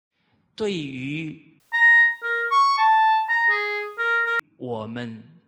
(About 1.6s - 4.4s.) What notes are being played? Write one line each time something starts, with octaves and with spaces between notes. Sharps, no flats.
A#5
A#4
C#6
A5
A#5
G#4
A#4
A#4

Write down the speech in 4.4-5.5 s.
我们